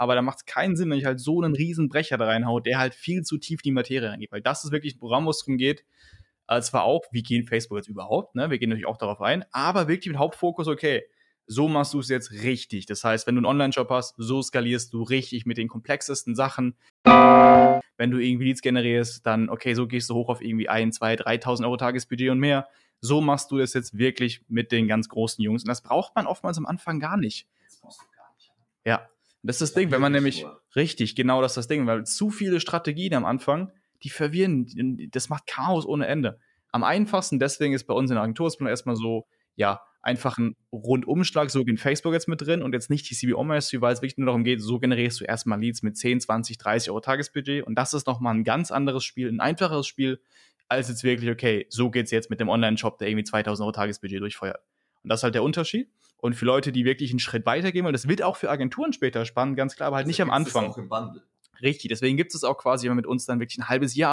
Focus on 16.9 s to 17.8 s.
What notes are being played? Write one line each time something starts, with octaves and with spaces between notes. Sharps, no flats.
C3 B3 F5 B5 D6 D#6